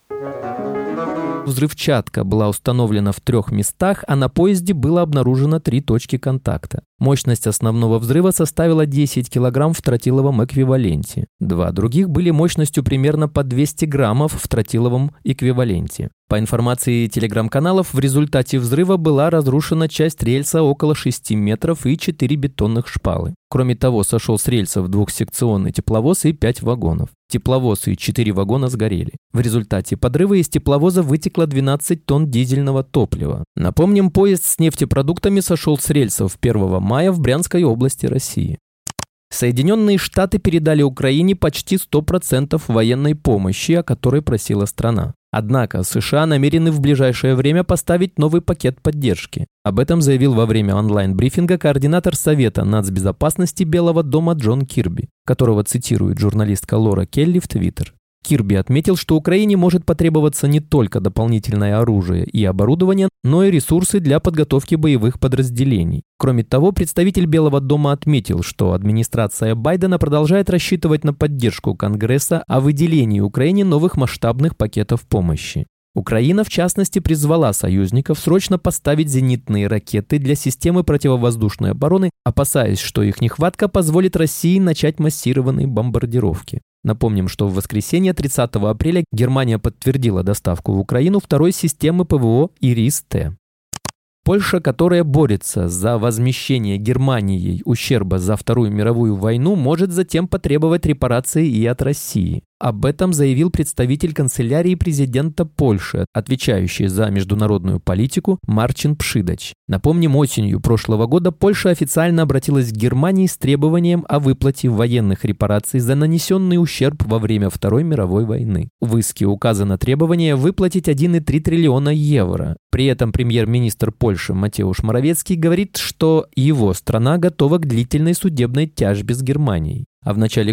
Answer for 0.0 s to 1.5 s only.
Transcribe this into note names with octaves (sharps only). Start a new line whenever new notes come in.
G#4
C#3
C#5
B2
A#2 F#4
B2
G#3
C#3
C#3 G#4
D#3
A#3
E3
F#3 D#4
E3
C#3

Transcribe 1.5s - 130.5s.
взрывчатка была установлена в трех местах, а на поезде было обнаружено три точки контакта. Мощность основного взрыва составила 10 кг в тротиловом эквиваленте. Два других были мощностью примерно по 200 граммов в тротиловом эквиваленте. По информации телеграм-каналов, в результате взрыва была разрушена часть рельса около 6 метров и 4 бетонных шпалы. Кроме того, сошел с рельсов двухсекционный тепловоз и 5 вагонов. Тепловоз и 4 вагона сгорели. В результате подрыва из тепловоза вытекло 12 тонн дизельного топлива. Напомним, поезд с нефтепродуктами сошел с рельсов 1 мая в Брянской области России. Соединенные Штаты передали Украине почти 100% военной помощи, о которой просила страна. Однако США намерены в ближайшее время поставить новый пакет поддержки. Об этом заявил во время онлайн-брифинга координатор Совета нацбезопасности Белого дома Джон Кирби, которого цитирует журналистка Лора Келли в Твиттер. Кирби отметил, что Украине может потребоваться не только дополнительное оружие и оборудование, но и ресурсы для подготовки боевых подразделений. Кроме того, представитель Белого дома отметил, что администрация Байдена продолжает рассчитывать на поддержку Конгресса о выделении Украине новых масштабных пакетов помощи. Украина, в частности, призвала союзников срочно поставить зенитные ракеты для системы противовоздушной обороны, опасаясь, что их нехватка позволит России начать массированные бомбардировки. Напомним, что в воскресенье 30 апреля Германия подтвердила доставку в Украину второй системы ПВО «Ирис-Т». Польша, которая борется за возмещение Германией ущерба за Вторую мировую войну, может затем потребовать репарации и от России. Об этом заявил представитель канцелярии президента Польши, отвечающий за международную политику Марчин Пшидач. Напомним, осенью прошлого года Польша официально обратилась к Германии с требованием о выплате военных репараций за нанесенный ущерб во время Второй мировой войны. В иске указано требование выплатить 1,3 триллиона евро. При этом премьер-министр Польши Матеуш Моровецкий говорит, что его страна готова к длительной судебной тяжбе с Германией. А в начале